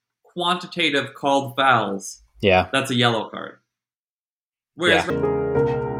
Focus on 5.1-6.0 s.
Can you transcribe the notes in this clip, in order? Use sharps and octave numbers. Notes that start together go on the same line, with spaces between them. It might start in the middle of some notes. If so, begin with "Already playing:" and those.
Already playing: E2 C#3 G#3 A#4
G#4
C#2 B2 G#3 A#4